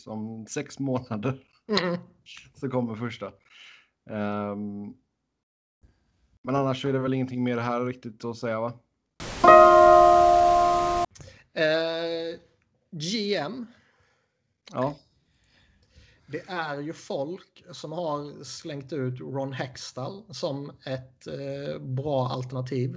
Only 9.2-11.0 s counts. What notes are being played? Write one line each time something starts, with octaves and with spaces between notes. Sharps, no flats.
F4 D#5